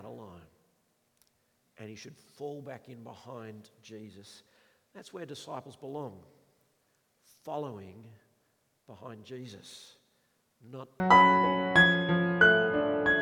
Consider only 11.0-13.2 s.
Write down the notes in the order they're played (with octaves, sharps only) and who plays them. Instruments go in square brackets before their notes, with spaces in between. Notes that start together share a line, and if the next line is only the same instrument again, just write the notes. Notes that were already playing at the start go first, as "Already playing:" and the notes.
Already playing: [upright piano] F#3 F#4
[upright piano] C#4 [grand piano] B5
[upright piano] C#4
[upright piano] F3 [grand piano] G#6
[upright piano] F3
[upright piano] A3 [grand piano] F#6
[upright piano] D4
[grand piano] G#6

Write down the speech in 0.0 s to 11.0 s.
of line and he should fall back in behind Jesus. That's where disciples belong, following behind Jesus, not